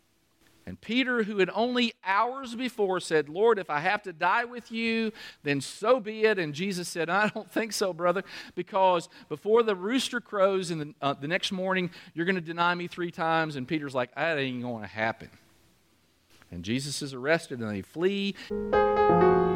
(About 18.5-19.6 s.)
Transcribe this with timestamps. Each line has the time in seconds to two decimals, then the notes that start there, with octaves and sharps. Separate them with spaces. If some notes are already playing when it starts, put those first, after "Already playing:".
Already playing: G#3 A#4
18.73 G#4 C5
18.96 G#4
19.09 F3
19.21 F#4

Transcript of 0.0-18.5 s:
And Peter, who had only hours before said, Lord, if I have to die with you, then so be it. And Jesus said, I don't think so, brother, because before the rooster crows in the, uh, the next morning, you're going to deny me three times. And Peter's like, that ain't going to happen. And Jesus is arrested and they flee.